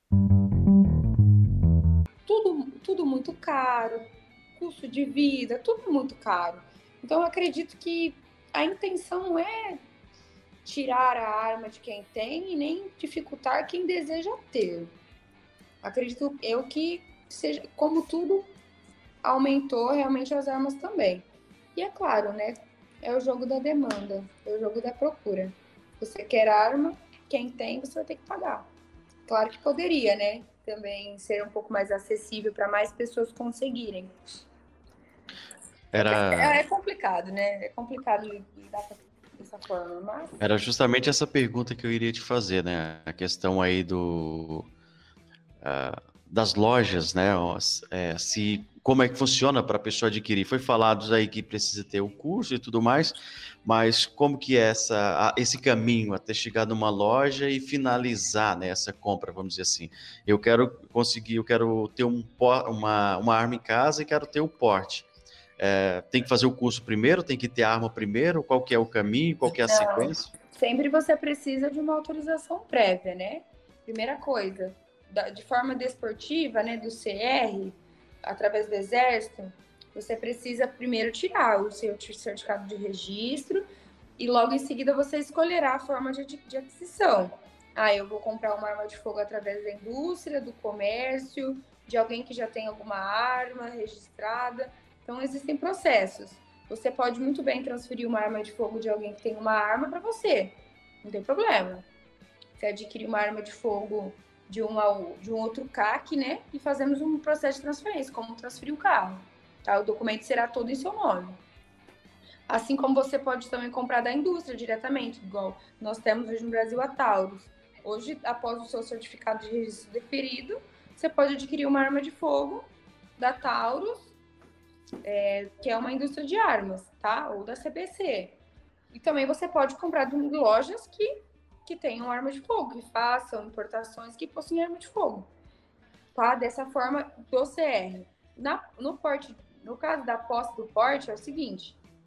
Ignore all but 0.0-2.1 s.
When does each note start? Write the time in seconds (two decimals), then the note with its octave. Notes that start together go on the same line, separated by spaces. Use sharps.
0.12 G2
0.30 G2
0.52 F1
0.67 G3
0.84 D#1
1.04 A1
1.18 G#2
1.45 F#1
1.63 E2
1.83 E2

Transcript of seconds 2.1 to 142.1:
tudo, tudo muito caro, custo de vida, tudo muito caro. Então, eu acredito que a intenção não é tirar a arma de quem tem e nem dificultar quem deseja ter. Acredito eu que seja, como tudo aumentou realmente as armas também. E é claro, né? É o jogo da demanda, é o jogo da procura. Você quer arma, quem tem, você vai ter que pagar. Claro que poderia, né? Também ser um pouco mais acessível para mais pessoas conseguirem. Era... É, é, complicado, né? É complicado lidar dessa forma, mas... Era justamente essa pergunta que eu iria te fazer, né? A questão aí do... Uh, das lojas, né? É, se como é que funciona para a pessoa adquirir? Foi falado aí que precisa ter o curso e tudo mais, mas como que é essa, esse caminho até chegar numa loja e finalizar né, essa compra, vamos dizer assim? Eu quero conseguir, eu quero ter um, uma, uma arma em casa e quero ter o porte. É, tem que fazer o curso primeiro, tem que ter a arma primeiro, qual que é o caminho, qual que é a sequência? Sempre você precisa de uma autorização prévia, né? Primeira coisa, de forma desportiva, né, do CR, através do Exército, você precisa primeiro tirar o seu certificado de registro e logo em seguida você escolherá a forma de, de aquisição. Ah, eu vou comprar uma arma de fogo através da indústria, do comércio, de alguém que já tem alguma arma registrada. Então, existem processos. Você pode muito bem transferir uma arma de fogo de alguém que tem uma arma para você. Não tem problema. Você adquire uma arma de fogo de, uma, de um outro CAC, né? E fazemos um processo de transferência, como transferir o carro. Tá? O documento será todo em seu nome. Assim como você pode também comprar da indústria diretamente, igual nós temos hoje no Brasil a Taurus. Hoje, após o seu certificado de registro deferido, você pode adquirir uma arma de fogo da Taurus, é, que é uma indústria de armas, tá? Ou da CBC. E também você pode comprar de lojas que, que tenham arma de fogo, que façam importações que possuem arma de fogo. Tá? Dessa forma, do CR. Na, no porte, no caso da posse do porte, é o seguinte: